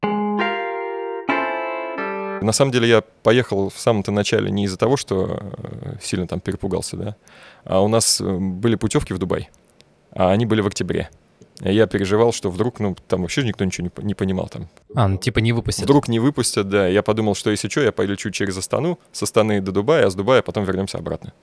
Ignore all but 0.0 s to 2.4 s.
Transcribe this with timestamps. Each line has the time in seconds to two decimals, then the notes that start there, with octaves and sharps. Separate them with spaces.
0.04 G#3
0.39 F4 G4 A#4 F5
1.29 C#4 E4 F4 A4 C5
1.98 G3 A4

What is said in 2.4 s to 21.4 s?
На самом деле я поехал в самом-то начале не из-за того, что э, сильно там перепугался, да. А у нас э, были путевки в Дубай, а они были в октябре. Я переживал, что вдруг, ну, там вообще никто ничего не, не понимал там. а, ну, типа не выпустят. Вдруг не выпустят, да. Я подумал, что если что, я полечу через Астану, с Астаны до Дубая, а с Дубая потом вернемся обратно.